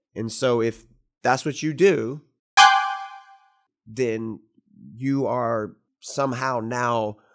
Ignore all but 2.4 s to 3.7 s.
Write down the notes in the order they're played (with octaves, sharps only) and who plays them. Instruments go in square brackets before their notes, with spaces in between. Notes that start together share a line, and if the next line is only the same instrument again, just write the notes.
[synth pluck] G5 G#5 C6 D6 F#6 G6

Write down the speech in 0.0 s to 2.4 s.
And so if that's what you do